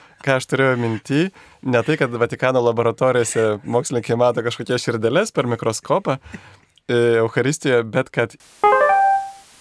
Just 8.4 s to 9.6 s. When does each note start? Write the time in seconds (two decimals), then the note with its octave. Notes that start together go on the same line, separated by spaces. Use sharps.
8.64 G#4
8.72 C5
8.81 D5
8.89 G5